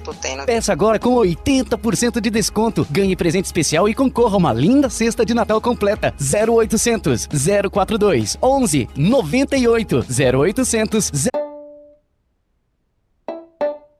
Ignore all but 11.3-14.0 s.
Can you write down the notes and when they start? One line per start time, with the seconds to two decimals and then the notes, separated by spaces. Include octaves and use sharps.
11.34 D4
13.28 E4
13.61 D4